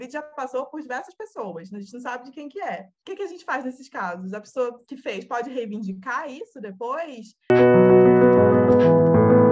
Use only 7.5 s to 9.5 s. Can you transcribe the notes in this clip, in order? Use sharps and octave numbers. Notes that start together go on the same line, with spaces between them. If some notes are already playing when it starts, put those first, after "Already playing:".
Already playing: B2 F#4
B3
F#3
F#4
B3
B3
G#2
B3
B3
E3
E3
A2
B3